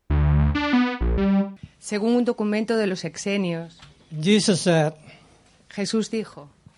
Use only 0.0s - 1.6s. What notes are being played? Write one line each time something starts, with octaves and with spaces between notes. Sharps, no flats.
D2
D4
B3
A#1
G3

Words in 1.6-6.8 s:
Según un documento de los exenios, Jesus said, Jesús dijo,